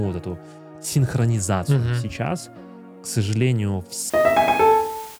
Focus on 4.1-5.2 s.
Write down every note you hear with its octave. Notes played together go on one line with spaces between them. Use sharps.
D#5
E5
G#5
G#5
A4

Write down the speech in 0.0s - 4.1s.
вот эту синхронизацию. Mm-hmm. Сейчас, к сожалению,